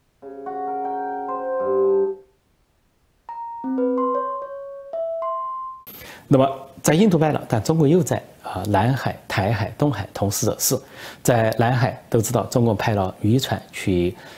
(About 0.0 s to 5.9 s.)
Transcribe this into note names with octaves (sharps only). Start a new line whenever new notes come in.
C#3
F#4
A#4
G5
C5
G2
A5
A#5
C4
B4
C6
C#5
C#5
E5
C6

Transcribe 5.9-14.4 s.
那么。在印度败了，但中国又在啊南海、台海、东海同时惹事。在南海都知道，中国派了渔船去